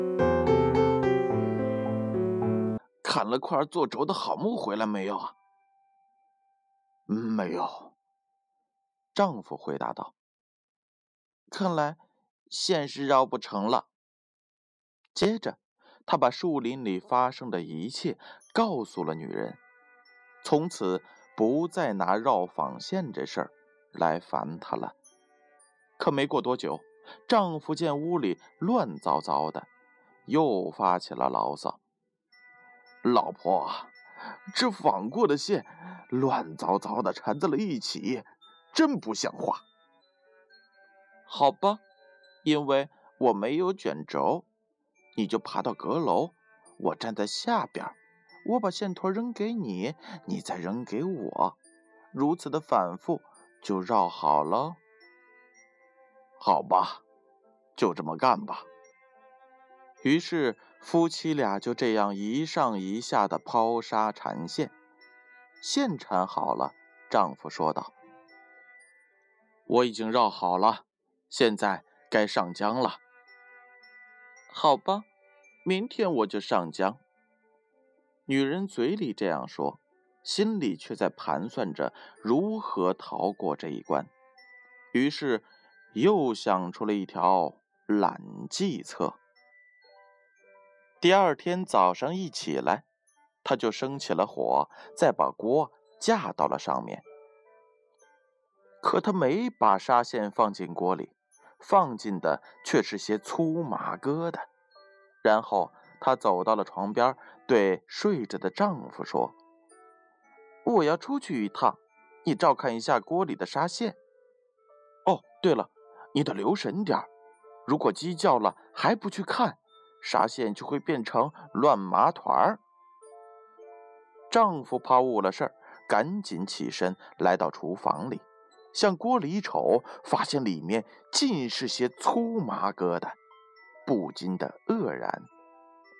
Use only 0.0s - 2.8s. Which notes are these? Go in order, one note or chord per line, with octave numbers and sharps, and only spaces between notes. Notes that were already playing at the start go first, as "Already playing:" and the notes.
Already playing: F#3 C4
E2 C5
C3 A4
C4 A4
F#3 G4
A2
C4
A2
F#3
A2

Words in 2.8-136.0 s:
砍了块做轴的好木回来没有啊？”“没有。”丈夫回答道。“看来线是绕不成了。”接着，他把树林里发生的一切告诉了女人，从此。不再拿绕纺线这事儿来烦她了。可没过多久，丈夫见屋里乱糟糟的，又发起了牢骚：“老婆，这纺过的线乱糟糟的缠在了一起，真不像话。”好吧，因为我没有卷轴，你就爬到阁楼，我站在下边。我把线头扔给你，你再扔给我，如此的反复就绕好了。好吧，就这么干吧。于是夫妻俩就这样一上一下的抛沙缠线，线缠好了，丈夫说道：“我已经绕好了，现在该上浆了。”好吧，明天我就上浆。女人嘴里这样说，心里却在盘算着如何逃过这一关。于是，又想出了一条懒计策。第二天早上一起来，他就生起了火，再把锅架到了上面。可他没把纱线放进锅里，放进的却是些粗麻疙瘩。然后。她走到了床边，对睡着的丈夫说：“我要出去一趟，你照看一下锅里的纱线。哦，对了，你得留神点如果鸡叫了还不去看，纱线就会变成乱麻团儿。丈夫怕误了事儿，赶紧起身来到厨房里，向锅里一瞅，发现里面尽是些粗麻疙瘩，不禁的愕然。